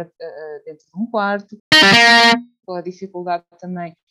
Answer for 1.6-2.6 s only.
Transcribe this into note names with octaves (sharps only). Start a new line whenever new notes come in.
D#4
G3
A#3